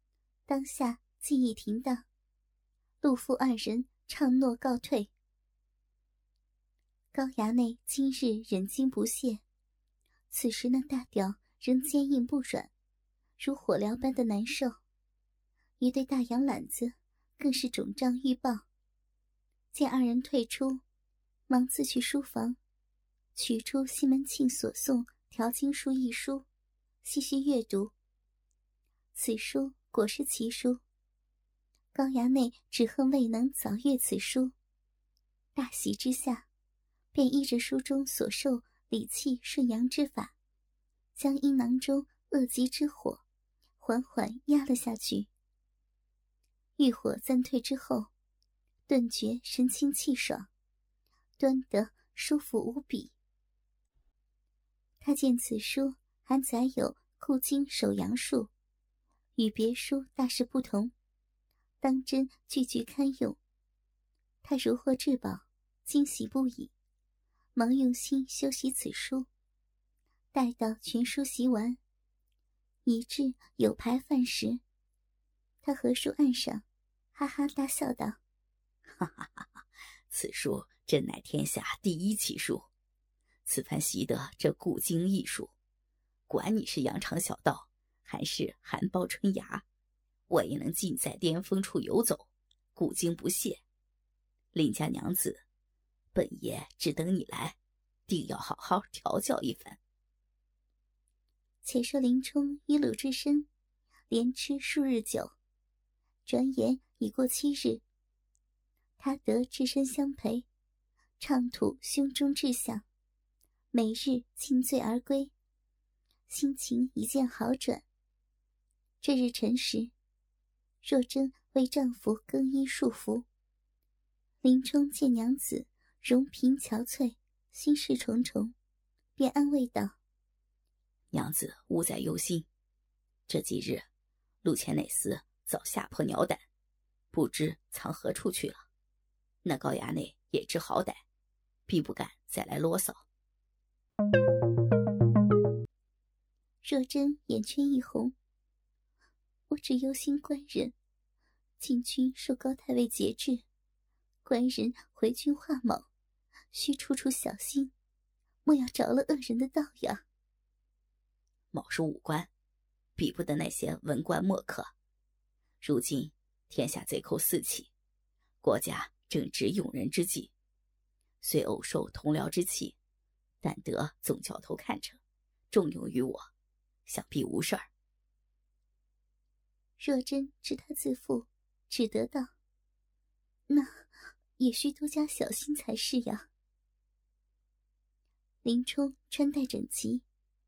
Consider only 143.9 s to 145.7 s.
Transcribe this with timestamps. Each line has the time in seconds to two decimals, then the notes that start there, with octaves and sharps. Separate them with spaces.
143.99 G#3
144.13 A#2 C5
144.28 A#2
144.42 A#2
144.58 A#2
144.71 G#3 A#4
144.87 G#3
145.01 A#2
145.16 G#3
145.30 A#2 G#4
145.45 A#2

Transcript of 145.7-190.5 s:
若真眼圈一红，我只忧心官人，禁军受高太尉节制，官人回军化卯，需处处小心，莫要着了恶人的道呀。某是武官，比不得那些文官墨客。如今天下贼寇四起。国家正值用人之际，虽偶受同僚之气，但得总教头看着，重用于我，想必无事儿。若真知他自负，只得道：“那也需多加小心才是呀。”林冲穿戴整齐，